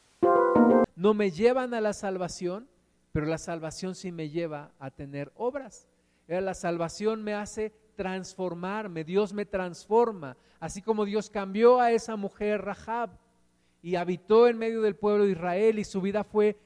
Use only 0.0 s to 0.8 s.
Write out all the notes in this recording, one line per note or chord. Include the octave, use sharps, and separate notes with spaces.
F4 G4 C5
B4
A#3 B3 D#4 A#4
G4 A4 C5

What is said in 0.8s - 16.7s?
no me llevan a la salvación, pero la salvación sí me lleva a tener obras. La salvación me hace transformarme, Dios me transforma, así como Dios cambió a esa mujer Rahab y habitó en medio del pueblo de Israel y su vida fue